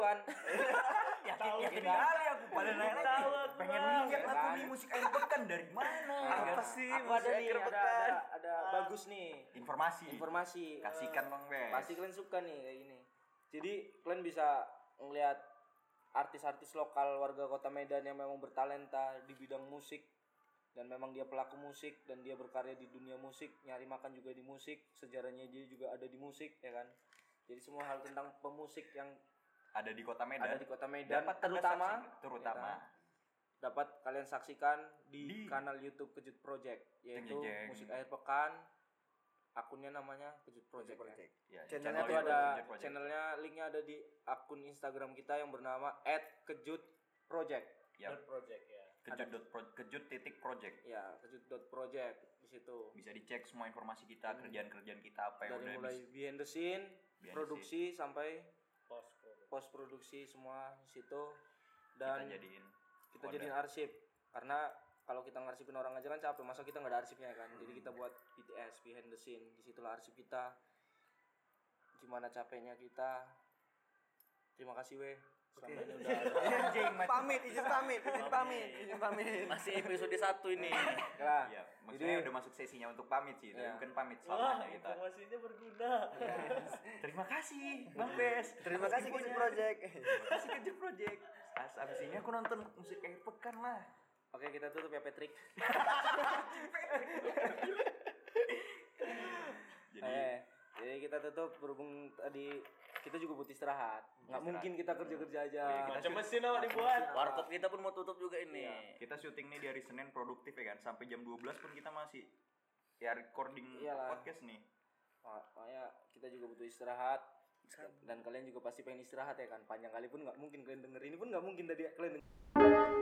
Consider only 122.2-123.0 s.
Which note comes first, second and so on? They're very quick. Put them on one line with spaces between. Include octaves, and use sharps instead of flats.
D4 G#4 D#5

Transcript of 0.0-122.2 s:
kan? yakin yakin kali aku pada nanya Tahu Pengen lihat aku nih musik akhir pekan dari mana? apa sih Aku ada nih, ada, ada, ada bagus nih Informasi. informasi. Kasihkan Bang Bes. Pasti kalian suka nih kayak gini. Jadi kalian bisa ngelihat artis-artis lokal warga kota Medan yang memang bertalenta di bidang musik dan memang dia pelaku musik dan dia berkarya di dunia musik nyari makan juga di musik sejarahnya dia juga ada di musik ya kan jadi semua hal tentang pemusik yang Ada di Kota Medan. ada di kota Medan Dapat terutama saksikan- terutama ya dapat kalian saksikan di, Di- kanal YouTube Kejut Project yaitu Jeng, jeng, jeng. musik akhir pekan akunnya namanya Kejut Project, ya. ya, Channelnya itu YouTube ada Kejut Project. channelnya linknya ada di akun Instagram kita yang bernama @kejutproject Ya, Dot project ya. kejut dot pro- kejut titik project. ya kejut.project di situ Bisa dicek semua informasi kita, kerjaan-kerjaan kita apa yang dari udah mulai bisa. behind the scene Behind the produksi sampai Post. Post produksi semua di situ kita dan jadiin. kita jadiin arsip. Karena kalau kita ngarsipin orang aja kan capek masa kita nggak ada arsipnya kan? Jadi kita buat BTS behind the scene di situlah arsip kita. Gimana capeknya kita? Terima kasih weh selama ini udah Anjing, pamit izin pamit izin pamit izin pamit Masih episode satu ini. Lah, Iya, maksudnya jadi udah masuk sesinya untuk pamit sih, Iya. bukan pamit selamanya kita. informasinya berguna. Terima kasih, Bang Bes. terima kasih Kejut Project Terima kasih Kejut Project. As abis ini aku nonton musik akhir pekan lah. oke kita tutup ya Patrick Jadi eh, jadi kita tutup berhubung tadi kita juga butuh istirahat. Nggak mungkin kita kerja kerja aja. Oh iya, kita mesin awak dibuat. Warkop kita pun mau tutup juga ini. kita syuting nih dari Senin produktif ya kan, sampai jam 12 pun kita masih ya recording Iyalah. podcast nih. Ma- makanya kita juga butuh istirahat. Dan kalian juga pasti pengen istirahat ya kan? Panjang kali pun nggak mungkin kalian denger. Ini pun nggak mungkin tadi kalian